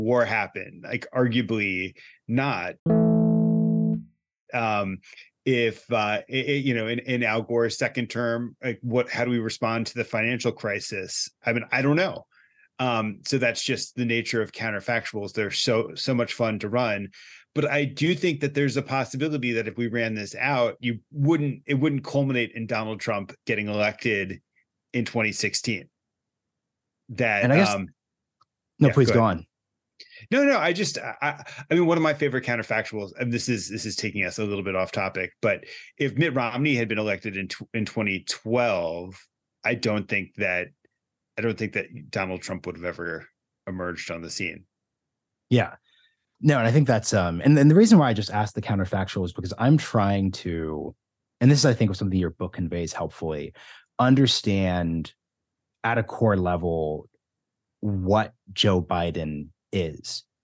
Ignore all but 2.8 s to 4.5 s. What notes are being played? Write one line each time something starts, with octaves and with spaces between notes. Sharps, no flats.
E3 A3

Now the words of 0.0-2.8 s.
War happen? Like, arguably not.